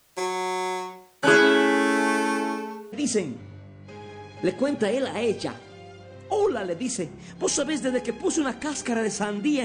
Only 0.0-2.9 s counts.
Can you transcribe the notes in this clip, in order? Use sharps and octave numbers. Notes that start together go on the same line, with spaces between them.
F#3
A3 C#4 E4 G#4 F#6